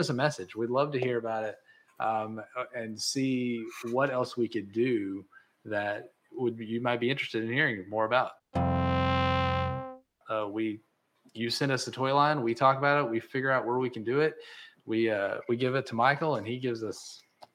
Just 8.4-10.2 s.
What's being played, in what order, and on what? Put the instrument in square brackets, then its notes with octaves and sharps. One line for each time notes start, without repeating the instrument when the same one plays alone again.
[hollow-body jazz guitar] C2 [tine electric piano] F2 [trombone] C4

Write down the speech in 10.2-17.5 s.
Uh, we you send us a toy line, we talk about it, we figure out where we can do it. We uh, we give it to Michael, and he gives us